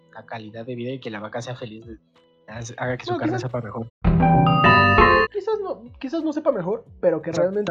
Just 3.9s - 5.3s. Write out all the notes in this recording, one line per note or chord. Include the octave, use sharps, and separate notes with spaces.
E3 G3
E2 G5
B1 C#3
D#6
G1 G3 F5 B5 A6 A#6 E7
F4 G#4 A4 C5 C#6 A#6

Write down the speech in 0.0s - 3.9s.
la calidad de vida y que la vaca sea feliz de- haga que su No, carne quizás- sepa mejor.